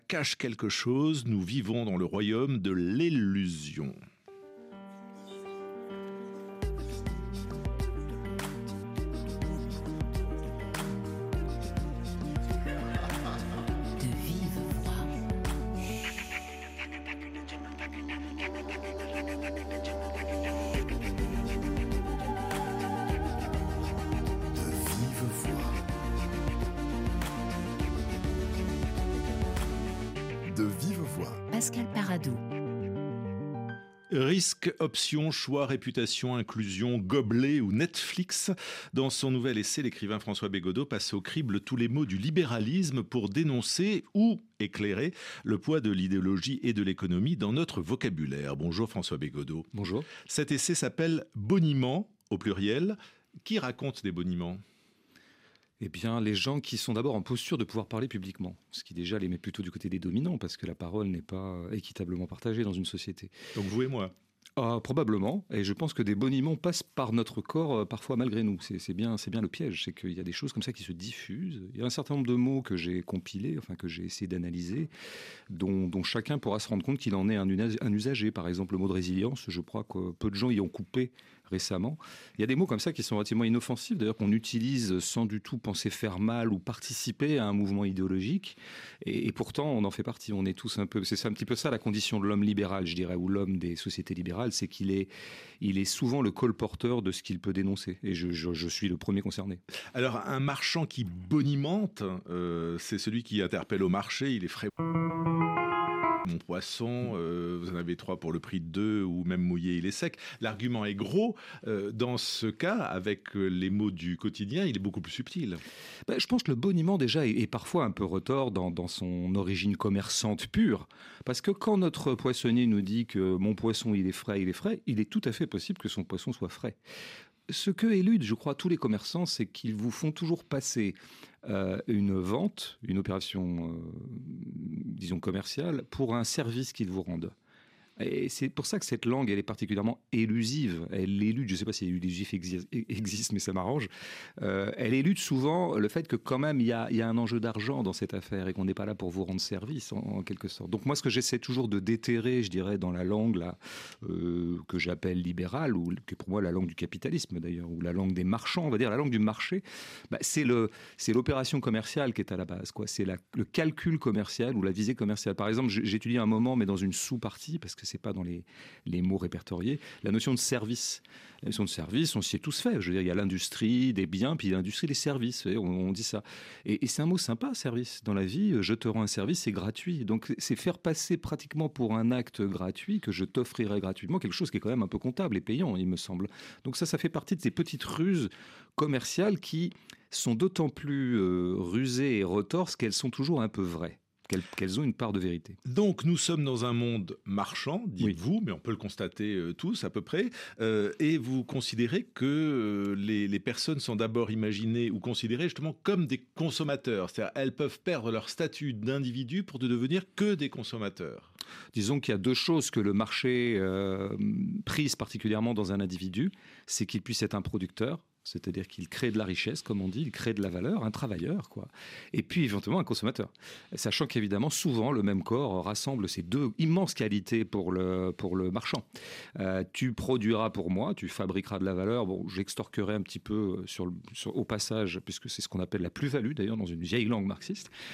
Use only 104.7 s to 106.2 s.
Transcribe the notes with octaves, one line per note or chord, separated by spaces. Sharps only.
E3
E3
E3
E3
G#4
F4
G#4
F4
E4